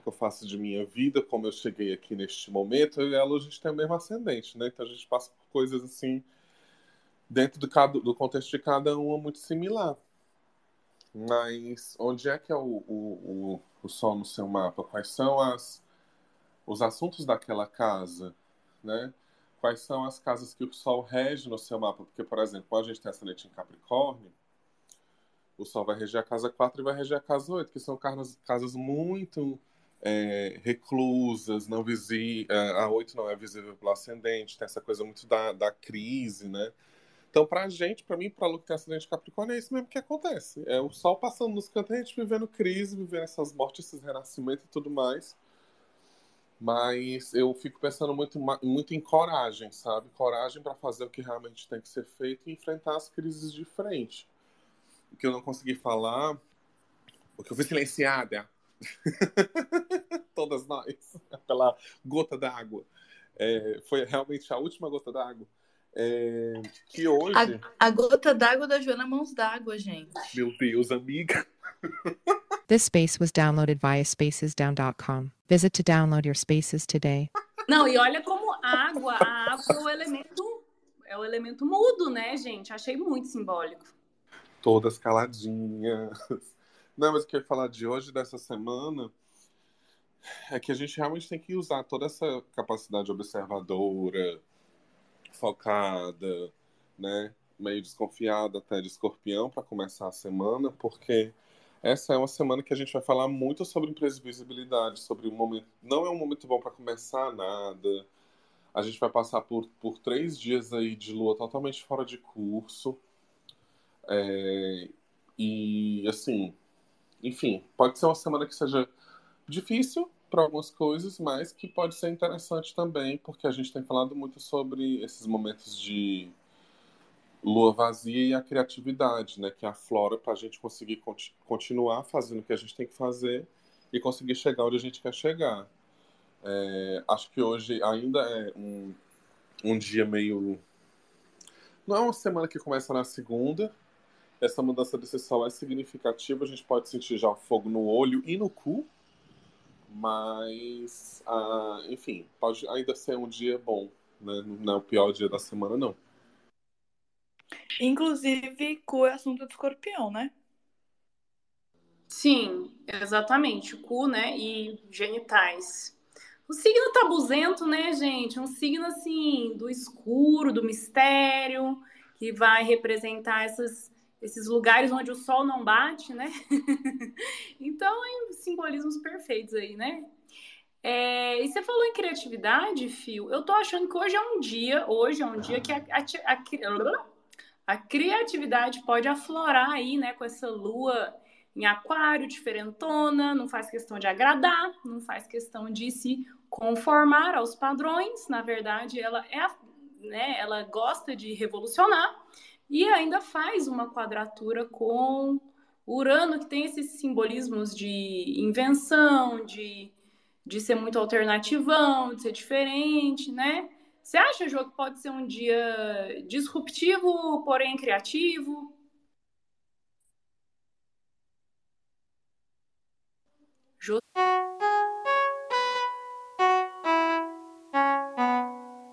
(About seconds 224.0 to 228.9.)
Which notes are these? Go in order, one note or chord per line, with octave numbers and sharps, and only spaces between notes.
F#4
G#4
C#5
B4
F#4
E4
C#4
B3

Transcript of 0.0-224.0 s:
é que eu faço de minha vida, como eu cheguei aqui neste momento, e ela a gente tem o mesmo ascendente, né? Então a gente passa por coisas assim, dentro do, cada, do contexto de cada uma, muito similar. Mas onde é que é o, o, o, o sol no seu mapa? Quais são as, os assuntos daquela casa, né? Quais são as casas que o sol rege no seu mapa? Porque, por exemplo, quando a gente tem ascendente em Capricórnio, o Sol vai reger a casa 4 e vai reger a casa 8, que são casas, casas muito é, reclusas, não visi é, a 8 não é visível pelo ascendente, tem essa coisa muito da, da crise, né? Então, pra gente, pra mim, pra Lu que tem ascendente Capricórnio, é isso mesmo que acontece. É o Sol passando nos cantos, a gente vivendo crise, vivendo essas mortes, esses renascimentos e tudo mais. Mas eu fico pensando muito, muito em coragem, sabe? Coragem para fazer o que realmente tem que ser feito e enfrentar as crises de frente que eu não consegui falar, o que eu fui silenciada, todas nós, pela gota d'água, é, foi realmente a última gota d'água. É, que hoje. A, a gota d'água da Joana Mãos d'Água, gente. Meu Deus, amiga. This space was downloaded via spacesdown.com. Visit to download your spaces today. Não, e olha como água, a água é o elemento, é o elemento mudo, né, gente? Achei muito simbólico todas caladinhas. Não, mas o que eu ia falar de hoje, dessa semana, é que a gente realmente tem que usar toda essa capacidade observadora, focada, né? Meio desconfiada até de escorpião para começar a semana, porque essa é uma semana que a gente vai falar muito sobre imprevisibilidade, sobre um momento. Não é um momento bom para começar nada. A gente vai passar por, por três dias aí de lua totalmente fora de curso. É, e assim, enfim, pode ser uma semana que seja difícil para algumas coisas, mas que pode ser interessante também, porque a gente tem falado muito sobre esses momentos de lua vazia e a criatividade, né, que aflora para a gente conseguir conti continuar fazendo o que a gente tem que fazer e conseguir chegar onde a gente quer chegar. É, acho que hoje ainda é um, um dia meio. Não é uma semana que começa na segunda, essa mudança desse sol é significativa, a gente pode sentir já fogo no olho e no cu, mas, ah, enfim, pode ainda ser um dia bom, né? não é o pior dia da semana, não. Inclusive, cu é assunto de escorpião, né? Sim, exatamente. O cu, né? E genitais. O signo tabuzento, né, gente? Um signo assim do escuro, do mistério, que vai representar essas esses lugares onde o sol não bate, né? então, é simbolismos perfeitos aí, né? É, e você falou em criatividade, Fio. Eu tô achando que hoje é um dia, hoje é um dia que a, a, a, a criatividade pode aflorar aí, né? Com essa lua em aquário, diferentona, não faz questão de agradar, não faz questão de se conformar aos padrões. Na verdade, ela é, né? Ela gosta de revolucionar e ainda faz uma quadratura com Urano, que tem esses simbolismos de invenção, de, de ser muito alternativão, de ser diferente, né? Você acha, Jô, que pode ser um dia disruptivo, porém criativo? Jô